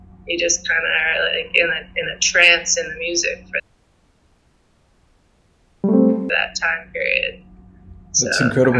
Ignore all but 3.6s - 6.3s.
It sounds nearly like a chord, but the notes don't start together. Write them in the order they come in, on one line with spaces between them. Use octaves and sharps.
G3 A3 C4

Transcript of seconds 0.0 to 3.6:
you just kind of are like in a in a trance in the music for